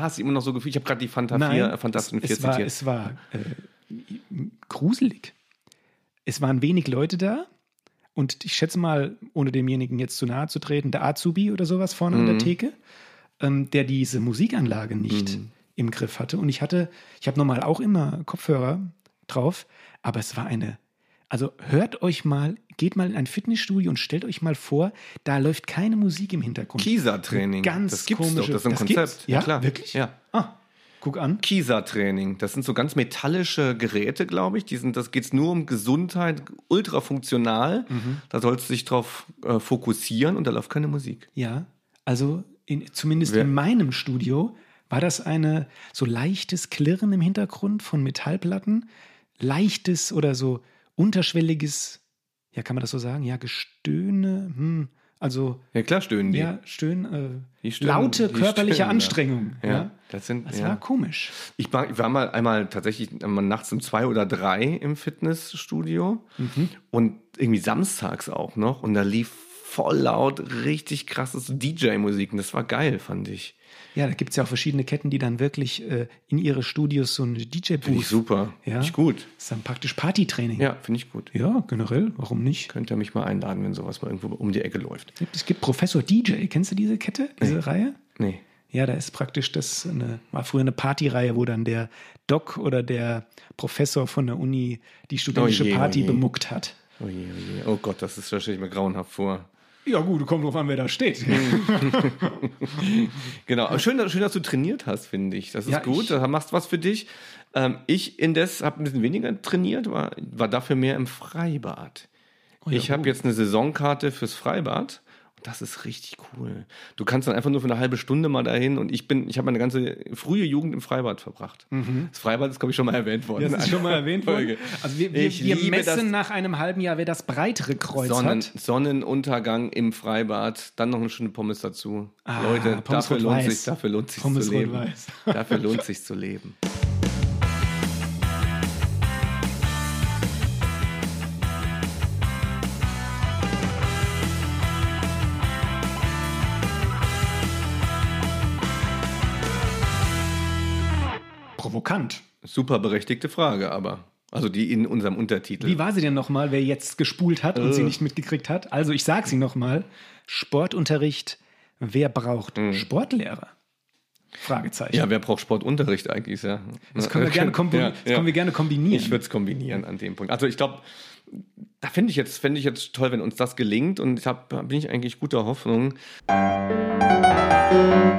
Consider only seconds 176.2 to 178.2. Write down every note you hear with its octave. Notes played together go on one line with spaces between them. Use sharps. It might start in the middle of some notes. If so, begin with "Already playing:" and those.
G2 G5
G2
A3
G2
G5
F#3 F#5
F#5
E2
E5
E2 G5
F#3
G2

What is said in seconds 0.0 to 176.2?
Hast du immer noch so gefühlt? Ich habe gerade die Fanta 4, Fantastischen 4 es war, es war äh, gruselig. Es waren wenig Leute da. Und ich schätze mal, ohne demjenigen jetzt zu nahe zu treten, der Azubi oder sowas vorne an der Theke, ähm, der diese Musikanlage nicht im Griff hatte. Und ich hatte, ich habe normal auch immer Kopfhörer drauf, aber es war eine, also hört euch mal, geht mal in ein Fitnessstudio und stellt euch mal vor, da läuft keine Musik im Hintergrund. Kieser-Training. Ganz das gibt's komische, doch, das ist ein gibt's? Konzept. Ja, klar. wirklich? Ja. Ah, guck an. Kieser-Training. Das sind so ganz metallische Geräte, glaube ich. Die sind, das geht's nur um Gesundheit, ultra funktional. Mhm. Da sollst du dich drauf äh, fokussieren und da läuft keine Musik. Ja, also in, zumindest Wer- in meinem Studio war das eine so leichtes Klirren im Hintergrund von Metallplatten, leichtes oder so unterschwelliges, ja, kann man das so sagen? Ja, Gestöhne, hm, also Ja, klar stöhnen die. ja, stöhn, äh, stöhnen- laute körperliche stöhnen, ja. Anstrengung. Ja, Ja, das sind- das ja. war komisch. Ich war, ich war mal einmal tatsächlich einmal nachts um zwei oder drei im Fitnessstudio Mhm. und irgendwie samstags auch noch und da lief voll laut richtig krasses DJ-Musik und das war geil, fand ich. Ja, da gibt es ja auch verschiedene Ketten, die dann wirklich äh, in ihre Studios so eine Finde ich super. Ja. Finde ich gut. Das ist dann praktisch Partytraining. Ja, finde ich gut. Ja, generell, warum nicht? Könnt ihr mich mal einladen, wenn sowas mal irgendwo um die Ecke läuft. Es gibt Professor DJ, kennst du diese Kette, diese Reihe? Nee. Ja, da ist praktisch das eine, war früher eine Partyreihe, wo dann der Doc oder der Professor von der Uni die studentische Oh je, oh Party je. bemuckt hat. Oh je, oh je. Oh Gott, das ist wahrscheinlich mir grauenhaft vor. Ja, gut, kommt drauf an, wer da steht. Genau, aber schön, dass- schön, dass du trainiert hast, finde ich. Das ist Ja, gut, da machst was für dich. Ähm, ich indes habe ein bisschen weniger trainiert, war, war dafür mehr im Freibad. Oh ja, ich habe oh. jetzt eine Saisonkarte fürs Freibad das ist richtig cool. Du kannst dann einfach nur für eine halbe Stunde mal dahin und ich bin, ich habe meine ganze frühe Jugend im Freibad verbracht. Das Freibad ist, glaube ich, schon mal erwähnt worden. Mhm. Das ist schon mal erwähnt worden. Also wir, wir, wir messen nach einem halben Jahr, wer das breitere Kreuz Sonnen, hat. Sonnenuntergang im Freibad, dann noch eine Stunde Pommes dazu. Ah, Leute, Pommes dafür lohnt rot-weiß. sich, dafür lohnt sich Pommes zu leben. rot-weiß. dafür lohnt sich zu leben. Provokant. Super berechtigte Frage, aber also die in unserem Untertitel. Wie war sie denn nochmal, wer jetzt gespult hat und Äh. sie nicht mitgekriegt hat? Also ich sage sie nochmal. Sportunterricht, wer braucht Sportlehrer? Fragezeichen. Mhm. ja, wer braucht Sportunterricht eigentlich? Ja. Das können wir gerne, kombi Ja, ja. können wir gerne kombinieren. Ich würde es kombinieren an dem Punkt. Also ich glaube, da fände ich jetzt ich jetzt toll, wenn uns das gelingt und ich hab, bin ich eigentlich guter Hoffnung,